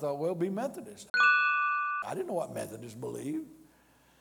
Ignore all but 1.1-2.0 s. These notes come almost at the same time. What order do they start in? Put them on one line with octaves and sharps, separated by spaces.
F#6 D#7 D6 E7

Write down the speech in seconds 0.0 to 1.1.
thought, we'll be Methodist.